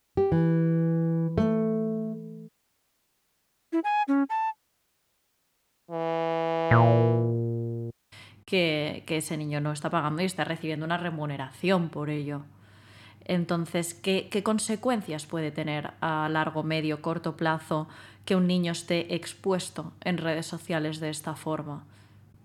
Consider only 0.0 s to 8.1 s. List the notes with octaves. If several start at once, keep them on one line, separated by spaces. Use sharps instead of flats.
G4
E3
A3
E4
G#5
C#4
A5
E3
A#2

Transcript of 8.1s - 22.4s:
que, que ese niño no está pagando y está recibiendo una remuneración por ello. Entonces, ¿qué, consecuencias puede tener a largo, medio, corto plazo que un niño esté expuesto en redes sociales de esta forma?